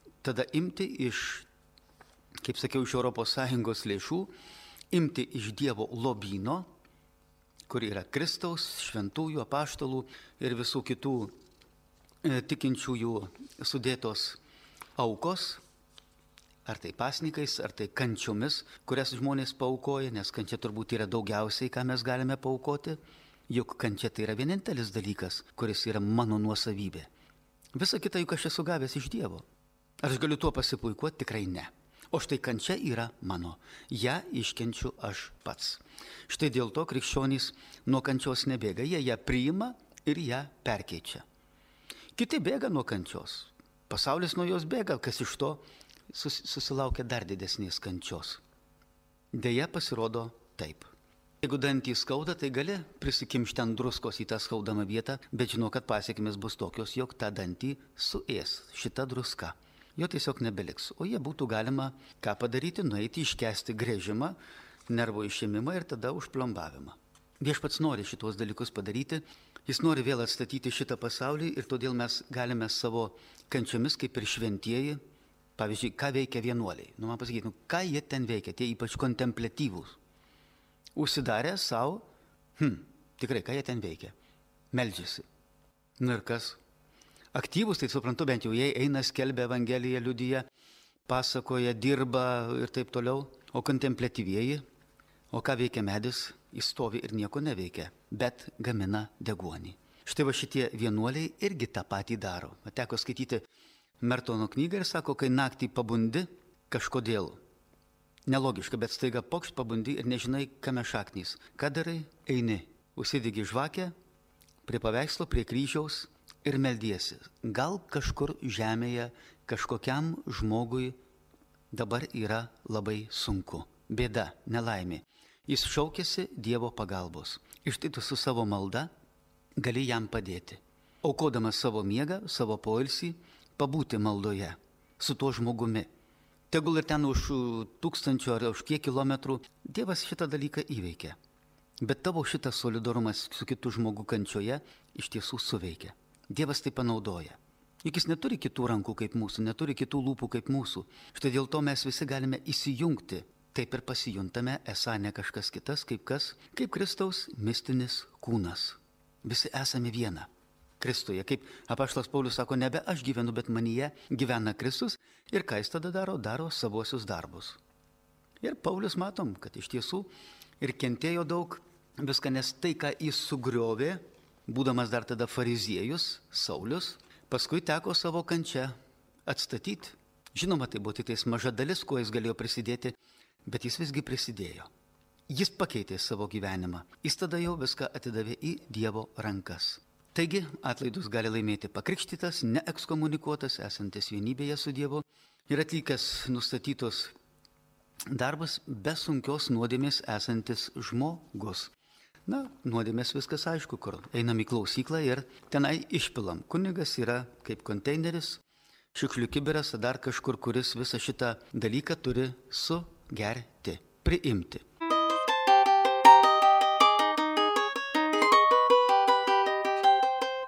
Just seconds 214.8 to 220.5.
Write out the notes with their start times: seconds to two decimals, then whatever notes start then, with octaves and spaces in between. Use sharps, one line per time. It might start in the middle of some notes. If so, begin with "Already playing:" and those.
Already playing: E4
214.90 D#5
215.10 C5
215.28 C5 A5
215.47 G4
215.66 G4
215.85 C5
216.05 G4 A#5
216.23 D#5
216.42 G4
216.61 D#5
216.80 G#4 D6
216.99 D#4
217.17 D#4
217.37 G#4
217.56 C#5
217.76 C#5
217.95 D#4
218.13 G#4
218.22 C6
218.32 D#5 C#6
218.51 B4
218.70 B4
218.89 G4
219.08 B4 B5
219.27 G4
219.46 D#5
219.65 G4
219.83 C5 G5
220.03 C5
220.21 C5